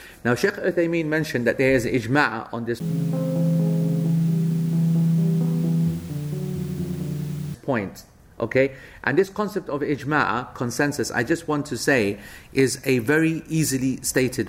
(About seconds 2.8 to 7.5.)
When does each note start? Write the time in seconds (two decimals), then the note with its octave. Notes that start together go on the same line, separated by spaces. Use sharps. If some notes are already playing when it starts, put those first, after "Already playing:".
Already playing: E3 G#3 C4
2.90 C#3
3.13 C4
3.36 E3
3.59 G#3
3.81 C#3
4.04 E3
4.27 G3
4.50 B3
4.73 E3
4.95 E3
5.18 G3
5.41 B3
5.64 E3
5.86 F2
6.10 D3
6.32 F#3
6.55 F2
6.78 F2
7.00 D3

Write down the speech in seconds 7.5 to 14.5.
point. Okay? And this concept of ijma', consensus, I just want to say, is a very easily stated